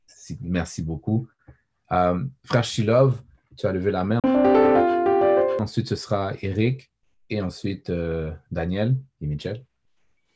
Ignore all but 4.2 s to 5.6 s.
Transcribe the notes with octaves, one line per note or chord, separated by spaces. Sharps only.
C4
D4
G4
A4
G4
F4
G4
D5
C5